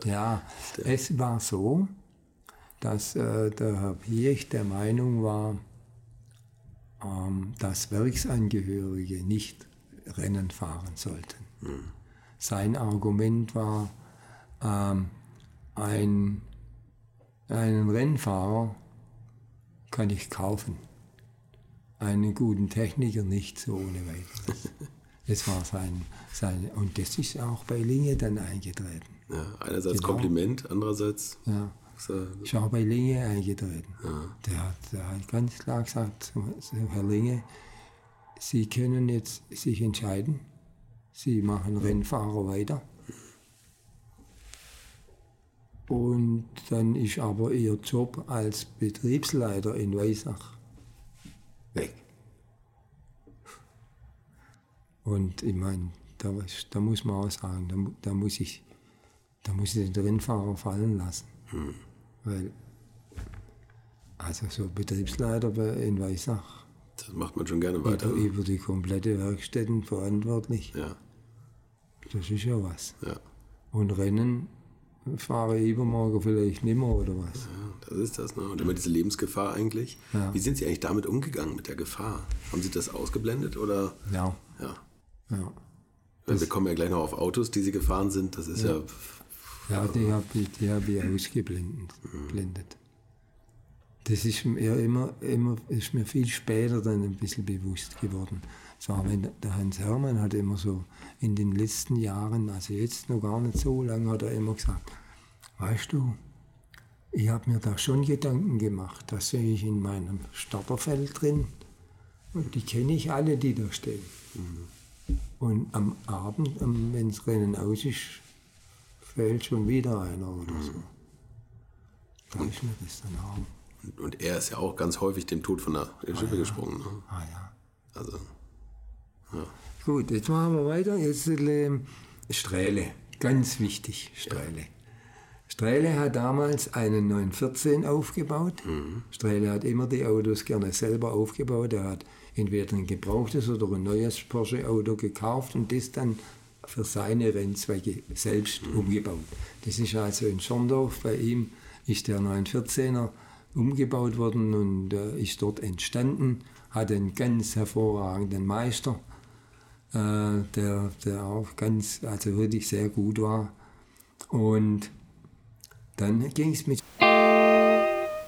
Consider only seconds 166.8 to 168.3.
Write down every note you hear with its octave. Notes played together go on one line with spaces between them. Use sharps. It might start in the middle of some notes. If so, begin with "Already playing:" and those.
A3 F4 G4 D#5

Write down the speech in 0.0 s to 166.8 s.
Ja, es war so, dass äh, der Herr Piech der Meinung war, dass Werksangehörige nicht Rennen fahren sollten. Sein Argument war, ähm, ein, einen Rennfahrer kann ich kaufen, einen guten Techniker nicht so ohne weiteres. Das war sein, sein, und das ist auch bei Linge dann eingetreten. Ja, einerseits Genau. Kompliment, andererseits... Ja. Ist auch bei Linge eingetreten. Der, hat, der hat ganz klar gesagt, Herr Linge, Sie können jetzt sich entscheiden. Sie machen Rennfahrer weiter. Und dann ist aber Ihr Job als Betriebsleiter in Weisach weg. Und ich meine, da, da, muss man auch sagen, da, da, muss ich, da muss ich den Rennfahrer fallen lassen. Hm. Weil, also so Betriebsleiter in Weissach. Das macht man schon gerne weiter. Über, über die komplette Werkstätten verantwortlich. Ja. Das ist ja was. Ja. Und Rennen fahre ich übermorgen vielleicht nicht mehr oder was. Ja, das ist das. Ne? Und immer diese Lebensgefahr eigentlich. Ja. Wie sind Sie eigentlich damit umgegangen, mit der Gefahr? Haben Sie das ausgeblendet oder? Ja. Ja. ja. Weil wir kommen ja gleich noch auf Autos, die Sie gefahren sind. Das ist ja. Ja, die habe ich, die hab ich ausgeblendet. Blendet. Das ist mir immer, immer, ist mir viel später dann ein bisschen bewusst geworden. Zwar, wenn der Hans Hermann hat immer so in den letzten Jahren, also jetzt noch gar nicht so lange, hat er immer gesagt, weißt du, ich habe mir da schon Gedanken gemacht, da sehe ich in meinem Starterfeld drin und die kenne ich alle, die da stehen. Mhm. Und am Abend, wenn das Rennen aus ist, fällt schon wieder einer oder so. Da ist mir das dann auch. Und er ist ja auch ganz häufig dem Tod von der Schippe ah, ja. gesprungen. Ne? Ah ja. Also. Ja. Gut, jetzt machen wir weiter. Jetzt äh, Strähle, ganz wichtig, Strähle. Ja. Strähle hat damals einen 914 aufgebaut. Mhm. Strähle hat immer die Autos gerne selber aufgebaut. Er hat entweder ein gebrauchtes oder ein neues Porsche-Auto gekauft und das dann für seine Rennzwecke selbst umgebaut. Das ist also in Schorndorf. Bei ihm ist der 914er umgebaut worden und äh, ist dort entstanden. Hat einen ganz hervorragenden Meister äh, der, der auch ganz, also wirklich sehr gut war. Und dann ging es mit